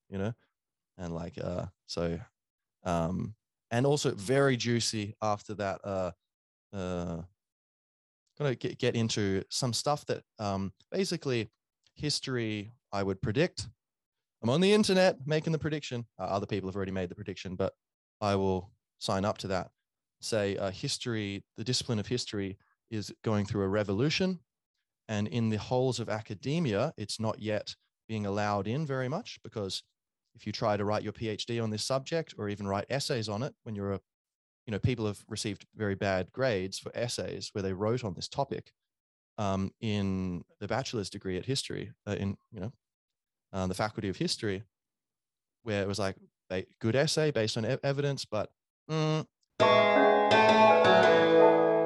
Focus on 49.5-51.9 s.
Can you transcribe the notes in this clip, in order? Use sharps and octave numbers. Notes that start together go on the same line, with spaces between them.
G#3 B4 E5 A5 C#6
C#4 G#4 C#5 F#5 C#6
A3 F#4 C#5 F#5 A5
A3
B4 D5 G#5
F#3
E3 F#4 A4 E5 B5
A4 D5 F#5 A5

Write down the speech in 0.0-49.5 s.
You know, and like uh, so, um, and also very juicy after that. Uh, uh, to get, get into some stuff that um, basically history I would predict. I'm on the internet making the prediction. Uh, other people have already made the prediction, but I will sign up to that. Say uh, history, the discipline of history is going through a revolution. And in the halls of academia, it's not yet being allowed in very much because if you try to write your PhD on this subject or even write essays on it when you're a you know, people have received very bad grades for essays where they wrote on this topic um, in the bachelor's degree at history, uh, in, you know, uh, the faculty of history, where it was like a good essay based on evidence, but mm,